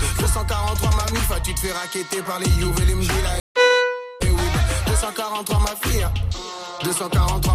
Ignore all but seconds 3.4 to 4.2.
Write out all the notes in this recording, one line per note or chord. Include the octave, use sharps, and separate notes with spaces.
B4